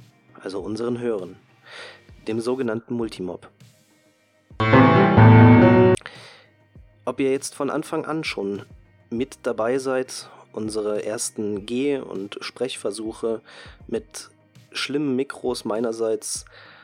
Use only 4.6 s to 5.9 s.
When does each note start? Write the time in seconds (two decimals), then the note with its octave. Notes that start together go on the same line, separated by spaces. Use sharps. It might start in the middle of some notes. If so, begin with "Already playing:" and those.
Already playing: A2
4.73 C3 E3
4.95 G3
5.17 E2 A2
5.39 B2
5.61 F#3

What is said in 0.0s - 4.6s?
also unseren Hörern, dem sogenannten Multimob.